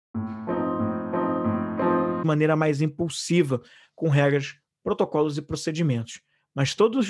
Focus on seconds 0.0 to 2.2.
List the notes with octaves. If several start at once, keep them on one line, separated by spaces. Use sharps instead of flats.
A2
F3 C4 D#4
A2
F3 C4 D#4
A2
F3 C4 D#4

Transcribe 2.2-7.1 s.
maneira mais impulsiva com regras, protocolos e procedimentos. Mas todos